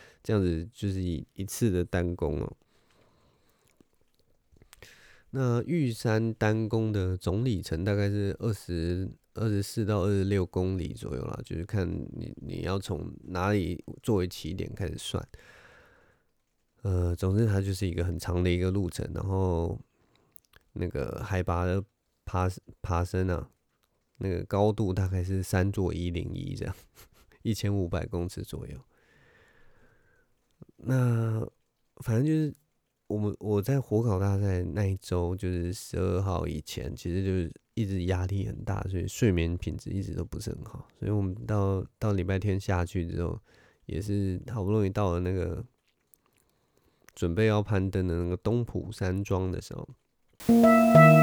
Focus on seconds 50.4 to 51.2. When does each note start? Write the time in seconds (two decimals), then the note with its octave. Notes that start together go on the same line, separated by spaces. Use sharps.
50.49 A#3
50.64 E5
50.95 D#3 E5